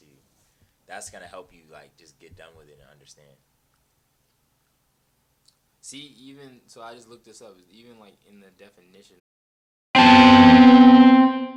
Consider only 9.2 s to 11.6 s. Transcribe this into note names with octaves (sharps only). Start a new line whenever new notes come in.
B3 C4 A5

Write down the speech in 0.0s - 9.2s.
you. That's gonna help you like just get done with it and understand. See, even so, I just looked this up. Even like in the definition